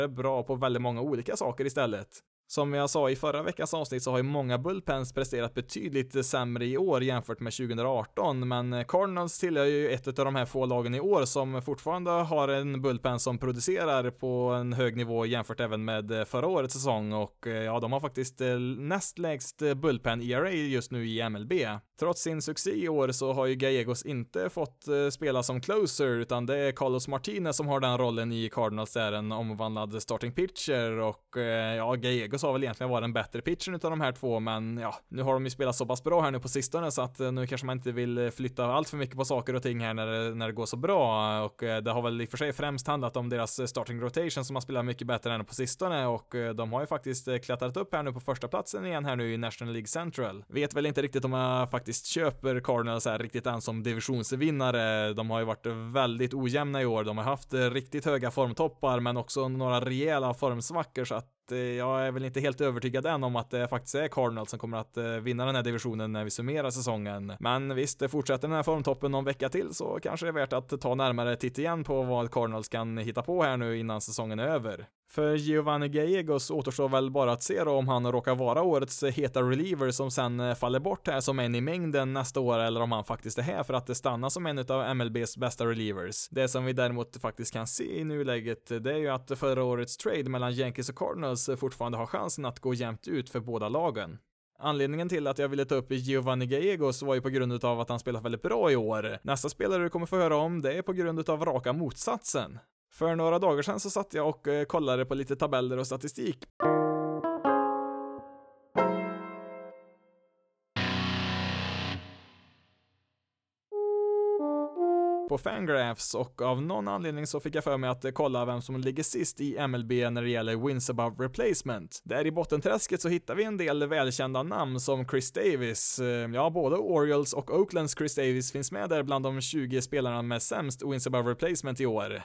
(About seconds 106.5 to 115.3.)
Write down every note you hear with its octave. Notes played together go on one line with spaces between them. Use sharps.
D#3 F4 D5
E4
C#4 G#4 C5
F#3 G#3 E4 C5 A#5 E6
F#2 B2
G#4
D4
F4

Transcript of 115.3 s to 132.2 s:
på Fangraphs och av någon anledning så fick jag för mig att eh, kolla vem som ligger sist i MLB när det gäller wins above replacement. Där i bottenträsket så hittar vi en del välkända namn som Chris Davis. Eh, ja, både Orioles och Oaklands Chris Davis finns med där bland de 20 spelarna med sämst wins above replacement i år.